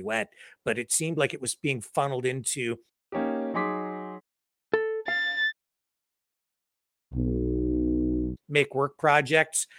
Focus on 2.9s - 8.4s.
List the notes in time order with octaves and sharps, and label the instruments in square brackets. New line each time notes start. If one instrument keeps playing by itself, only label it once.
[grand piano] A#3 C#4 D#4 G4
F#3 D#4 G#4 C6 D6 B6
[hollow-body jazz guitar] A4
[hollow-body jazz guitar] F5 [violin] A6
[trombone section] B1